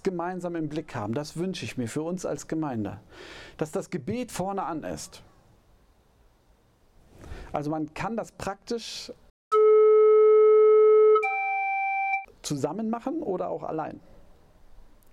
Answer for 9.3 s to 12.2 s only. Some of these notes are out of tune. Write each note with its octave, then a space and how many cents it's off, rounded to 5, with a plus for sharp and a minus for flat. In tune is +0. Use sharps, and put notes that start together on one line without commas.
A4 -40
G5 -5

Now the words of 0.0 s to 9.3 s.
gemeinsam im Blick haben. Das wünsche ich mir für uns als Gemeinde. Dass das Gebet vorne an ist. Also man kann das praktisch